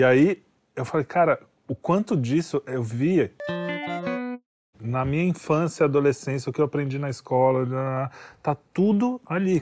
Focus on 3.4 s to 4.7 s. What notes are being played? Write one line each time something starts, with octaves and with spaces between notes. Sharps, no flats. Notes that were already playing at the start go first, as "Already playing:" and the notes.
Already playing: D5
F3
D4
F#5
F3 F5
B3 C#5